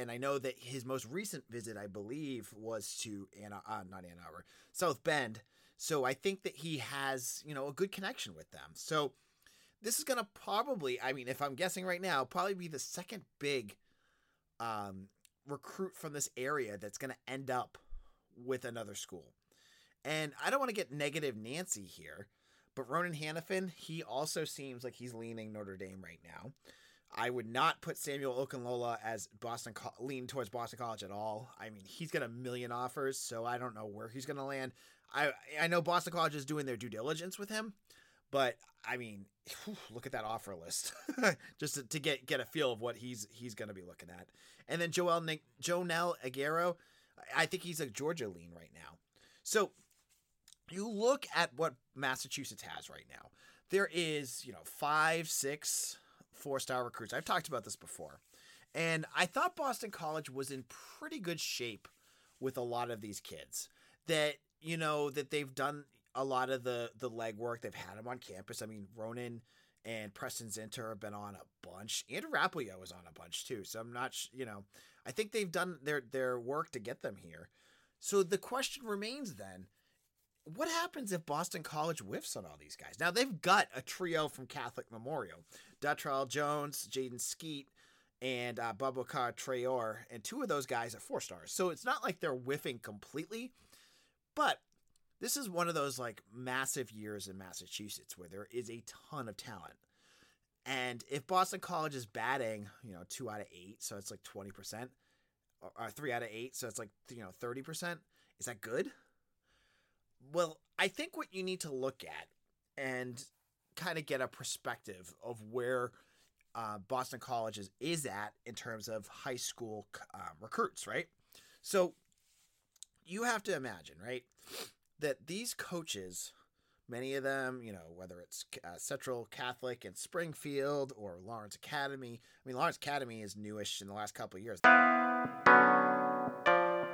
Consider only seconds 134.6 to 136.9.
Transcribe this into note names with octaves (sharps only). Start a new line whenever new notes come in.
B3 E4 B4 C5 F5
D3 F#3 B3 C#4
F3 D5